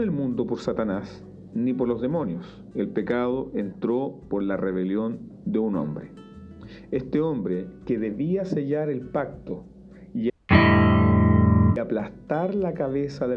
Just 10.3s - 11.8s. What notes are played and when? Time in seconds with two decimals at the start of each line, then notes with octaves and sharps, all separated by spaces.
10.51 F2 A2 D3 G3 E4 D#5